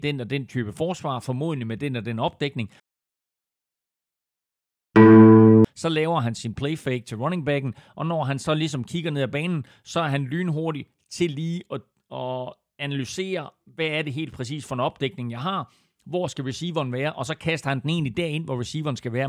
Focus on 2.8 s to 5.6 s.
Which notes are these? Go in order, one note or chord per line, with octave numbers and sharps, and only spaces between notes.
A2